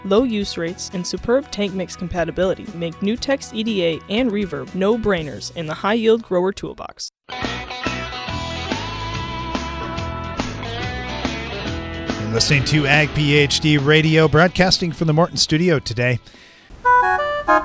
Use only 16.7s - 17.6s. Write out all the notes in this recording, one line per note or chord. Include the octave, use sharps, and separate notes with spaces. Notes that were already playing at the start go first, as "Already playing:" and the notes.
B4
F#4 G#5
D5
D#4 F4 G#5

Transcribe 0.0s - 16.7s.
Low use rates and superb tank mix compatibility make Nutex EDA and Reverb no brainers in the high yield grower toolbox. Listening to Ag PhD Radio, broadcasting from the Morton Studio today.